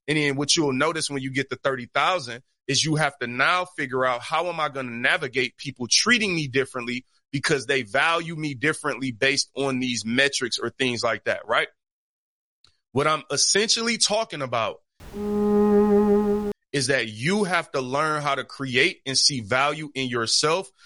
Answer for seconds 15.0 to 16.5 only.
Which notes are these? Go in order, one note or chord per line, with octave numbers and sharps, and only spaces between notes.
G#3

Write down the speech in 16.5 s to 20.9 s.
is that you have to learn how to create and see value in yourself